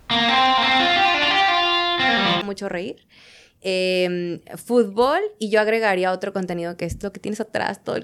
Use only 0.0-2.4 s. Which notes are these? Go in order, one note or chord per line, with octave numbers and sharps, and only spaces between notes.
A#3
C4
A#3
C4
F4
G4
F4
D4
F4
G4
F4
C4
A#3
G3
F3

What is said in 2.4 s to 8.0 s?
mucho reír, eh, fútbol, y yo agregaría otro contenido que es lo que tienes atrás, todo el